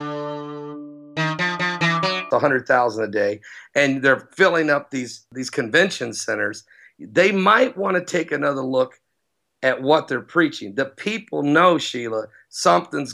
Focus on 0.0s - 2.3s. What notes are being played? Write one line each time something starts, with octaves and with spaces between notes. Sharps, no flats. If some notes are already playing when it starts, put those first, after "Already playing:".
Already playing: D3
D#3
F3
F3
E3
F#3